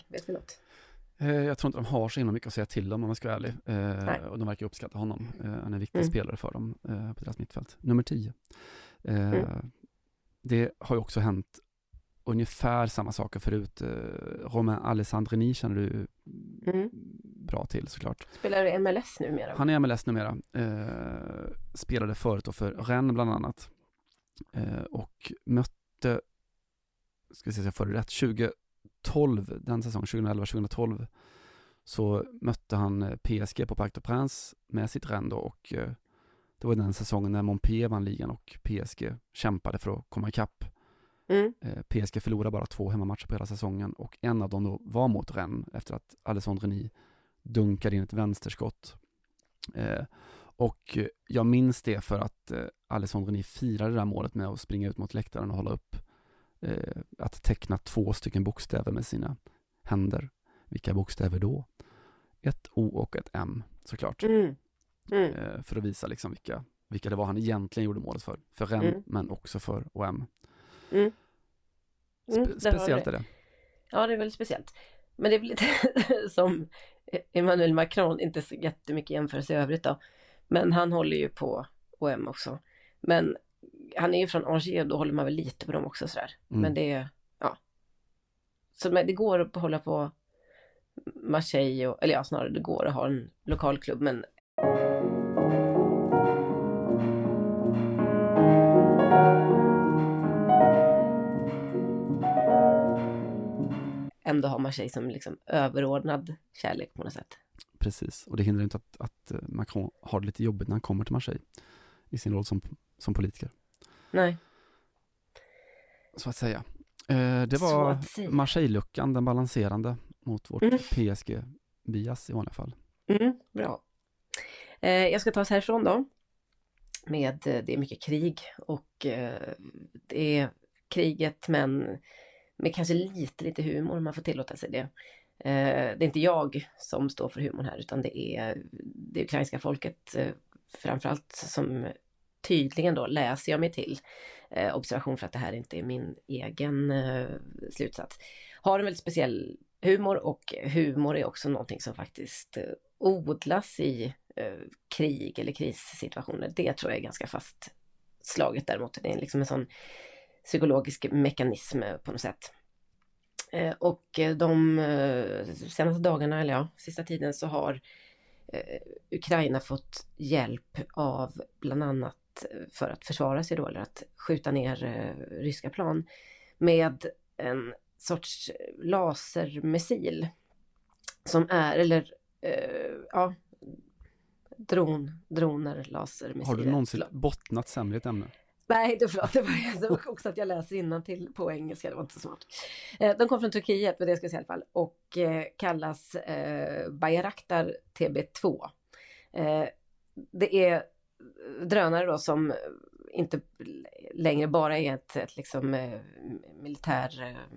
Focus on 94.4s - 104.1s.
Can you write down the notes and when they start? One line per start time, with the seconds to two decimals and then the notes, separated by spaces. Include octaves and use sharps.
94.58 D#5
94.63 C#3 G#4 C#5
95.00 F#3 A#3
95.37 D#3 G#4 C#5
95.75 F#3 A#3 G#4 C#5
96.12 C#3 F#4 A#4
96.50 G#3
96.86 A#2
97.24 G#3
97.61 A#2
97.98 G#3
98.36 D#3 D#4 G#4
98.73 F#3 A#3
98.99 C#5
99.11 D#3 F#4 A#4
99.48 F#3 A#3
99.85 D#3
100.23 G#3
100.49 F#5
100.60 C#3 A#4 D#5
100.97 A#3
101.35 C#3
101.72 F#3 A#3
102.09 C#3
102.23 F#5
102.37 D#5
102.47 A#3 C#5 F#5
102.84 A#2
103.21 G#3
103.59 C#3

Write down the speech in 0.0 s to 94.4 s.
Vet vi något? Eh, Jag tror inte de har så himla mycket att säga till om om jag ska vara ärlig. Eh, Nej. och de verkar uppskatta honom. Eh, han är en viktig Mm. spelare för dem på deras mittfält. Nummer 10. Eh, Mm. Det har ju också hänt ungefär samma saker förut. Eh, Romain Alessandrini känner du Mm. bra till såklart. Spelar i MLS numera? Han är MLS numera. Eh, spelade förut då för Rennes bland annat. Eh, och mötte, ska vi se så jag får det rätt, 2012, den säsongen, 2011-2012, så mötte han eh, PSG på Parc des Princes med sitt Rennes då och eh, det var den säsongen när Montpellier vann ligan och PSG kämpade för att komma ikapp. Mm. Eh, PSG förlorade bara två hemmamatcher på hela säsongen och en av dem då var mot Rennes efter att Alessandro Ni dunkade in ett vänsterskott. Eh, och jag minns det för att eh, Alessandro Ni firade det där målet med att springa ut mot läktaren och hålla upp, eh, att teckna två stycken bokstäver med sina händer. Vilka bokstäver då? Ett O och ett M såklart. Mm. Mm. Eh, för att visa liksom vilka, vilka det var han egentligen gjorde målet för. För Rennes Mm. men också för OM. Mm. Mm, Spe- har speciellt är det. Ja, det är väldigt speciellt. Men det är väl lite som Emmanuel Macron, inte så jättemycket jämförelse i övrigt då. Men han håller ju på OM också. Men han är ju från Angers och då håller man väl lite på dem också sådär. Mm. Men det är, ja. Så men det går att hålla på Marseille, och, eller ja snarare det går att ha en lokal klubb men